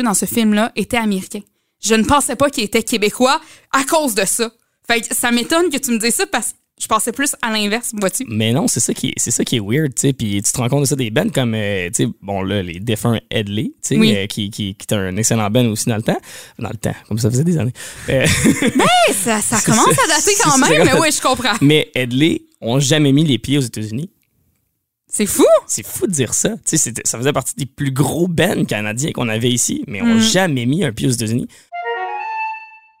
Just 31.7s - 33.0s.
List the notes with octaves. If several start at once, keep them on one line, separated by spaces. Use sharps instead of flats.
F5
A#4
F#4
G#5
A5